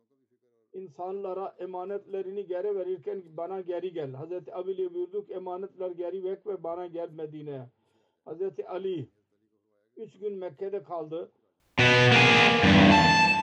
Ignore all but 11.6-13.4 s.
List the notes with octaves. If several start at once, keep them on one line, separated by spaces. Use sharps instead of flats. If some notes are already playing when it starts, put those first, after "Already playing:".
B2 B3
A#3 G#4
E2 G2
A5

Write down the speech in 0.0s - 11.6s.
insanlara emanetlerini geri verirken bana geri gel. Hazreti Abi'yle buyurduk emanetler geri ver ve bana gel Medine'ye. Hazreti Ali üç gün Mekke'de kaldı.